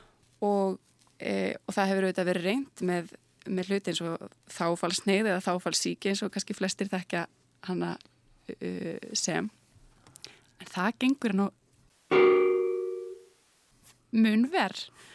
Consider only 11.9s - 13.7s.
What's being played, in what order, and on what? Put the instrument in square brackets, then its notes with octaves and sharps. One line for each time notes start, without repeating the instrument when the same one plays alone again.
[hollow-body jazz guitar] F#4 G4 A#4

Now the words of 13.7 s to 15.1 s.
mun verð